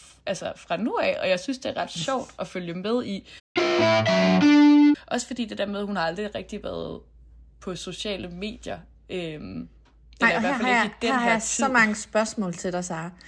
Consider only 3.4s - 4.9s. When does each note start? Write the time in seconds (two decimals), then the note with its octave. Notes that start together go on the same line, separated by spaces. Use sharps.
3.58 F4 B4
3.79 A2 E4
4.07 F#3 E5
4.42 D4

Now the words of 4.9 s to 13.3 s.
Også fordi det der med, at hun har aldrig rigtig været på sociale medier. Øh, det Nej, er og i her hvert fald har ikke jeg, her har her jeg så mange spørgsmål til dig, Sara.